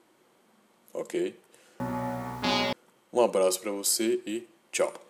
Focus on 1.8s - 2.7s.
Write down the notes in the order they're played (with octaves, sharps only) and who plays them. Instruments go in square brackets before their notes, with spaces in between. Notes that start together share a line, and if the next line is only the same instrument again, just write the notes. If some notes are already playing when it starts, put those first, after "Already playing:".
Already playing: [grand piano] C2 B2 F#3
[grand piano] C2 B2 F#3 [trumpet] G#3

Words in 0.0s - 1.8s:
Ok?